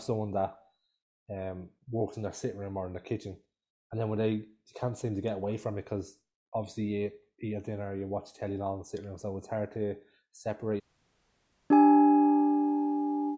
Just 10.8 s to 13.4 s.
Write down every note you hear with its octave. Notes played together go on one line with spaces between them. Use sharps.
D4 G4 G#5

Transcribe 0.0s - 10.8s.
someone that um, works in their sitting room or in the kitchen, and then when they you can't seem to get away from it because obviously you eat a dinner, you watch telly in the sitting room, so it's hard to separate